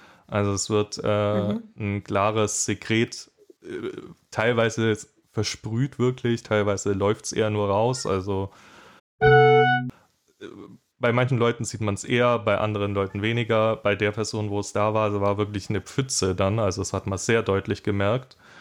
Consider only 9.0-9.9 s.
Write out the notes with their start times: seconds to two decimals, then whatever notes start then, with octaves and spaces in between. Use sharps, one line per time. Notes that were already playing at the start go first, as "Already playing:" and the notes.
9.21 C3 B3 A4 F#5